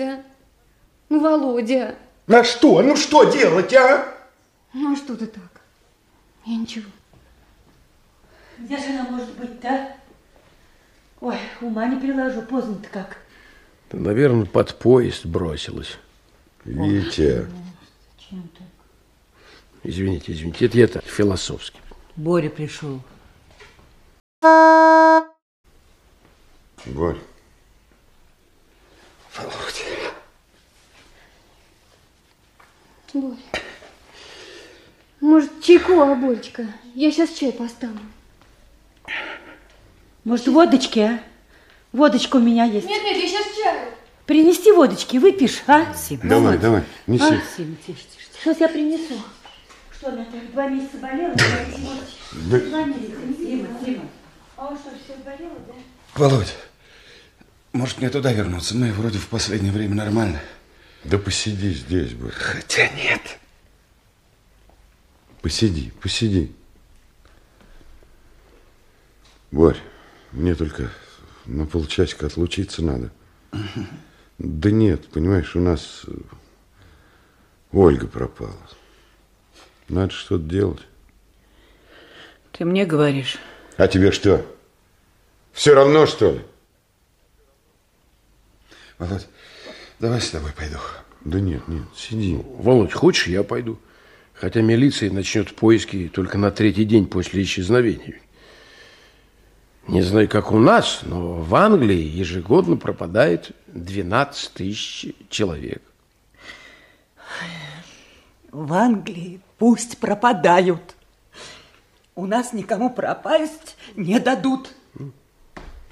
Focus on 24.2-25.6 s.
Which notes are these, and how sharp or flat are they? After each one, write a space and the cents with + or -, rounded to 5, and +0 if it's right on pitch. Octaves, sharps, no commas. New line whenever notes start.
E4 -45